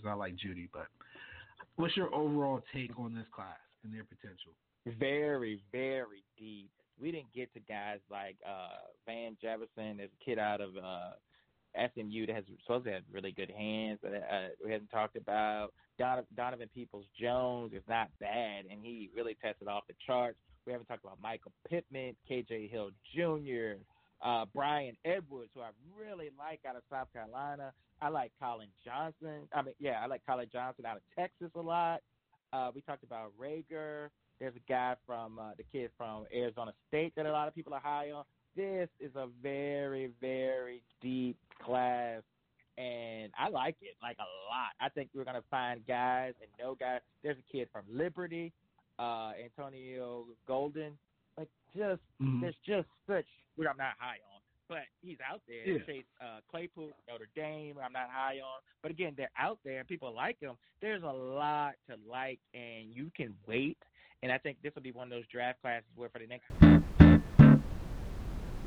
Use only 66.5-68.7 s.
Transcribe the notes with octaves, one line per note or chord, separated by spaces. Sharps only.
E2 E3 A3 D4
E2 E3 A3 D4
D3 A3 C4